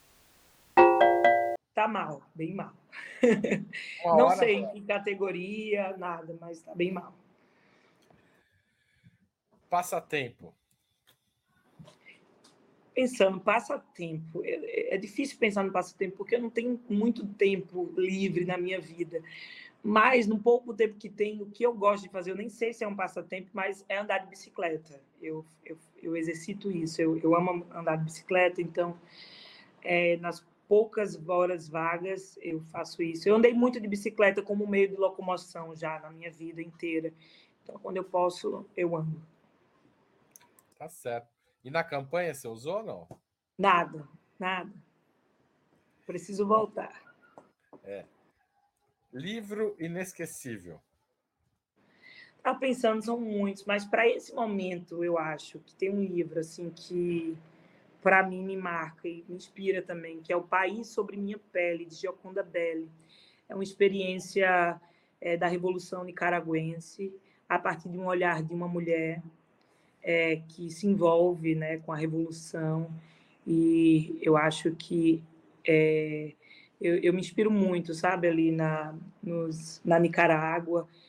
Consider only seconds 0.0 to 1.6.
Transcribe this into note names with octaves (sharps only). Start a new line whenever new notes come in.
F4 G#4 C5 G5 A#5
D5 F5
D5 F5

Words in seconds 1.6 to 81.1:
Tá mal, bem mal. Não hora... sei em que categoria, nada, mas tá bem mal. Passatempo. Pensando, passatempo. É, é difícil pensar no passatempo, porque eu não tenho muito tempo livre na minha vida. Mas, no pouco tempo que tenho, o que eu gosto de fazer, eu nem sei se é um passatempo, mas é andar de bicicleta. Eu, eu, eu exercito isso. Eu, eu amo andar de bicicleta, então, é, nas poucas horas vagas eu faço isso. Eu andei muito de bicicleta como meio de locomoção já na minha vida inteira. Então, quando eu posso, eu ando. Tá certo. E na campanha você usou ou não? Nada, nada. Preciso voltar. É. Livro inesquecível. Estava pensando, são muitos, mas para esse momento eu acho que tem um livro assim que para mim me marca e me inspira também, que é O País sobre Minha Pele, de Gioconda Belli. É uma experiência é, da Revolução Nicaragüense, a partir de um olhar de uma mulher é, que se envolve né, com a Revolução, e eu acho que é, eu, eu, me inspiro muito, sabe, ali na, nos, na Nicarágua,